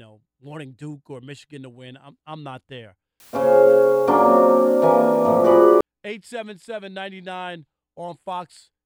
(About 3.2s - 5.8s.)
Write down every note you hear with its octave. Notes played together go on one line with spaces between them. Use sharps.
C#3 C#4 C5 F5
F#3 A#3 C#4 D4
C4
E3 A#3 G#5
A2 F3
F#4 G#4 D5 B5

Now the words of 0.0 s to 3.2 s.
know, wanting Duke or Michigan to win. I'm I'm not there.